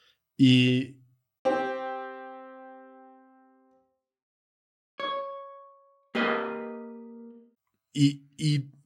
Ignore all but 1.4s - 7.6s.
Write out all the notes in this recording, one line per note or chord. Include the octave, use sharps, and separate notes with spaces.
C4 G4
C#5
A#3 G4 B4 D#5